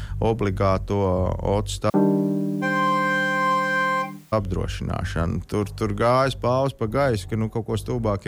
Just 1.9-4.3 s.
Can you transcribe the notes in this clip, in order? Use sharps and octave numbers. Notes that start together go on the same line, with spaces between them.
D#3 G3 D4
C5 G5 C6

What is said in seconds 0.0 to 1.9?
obligāto otstu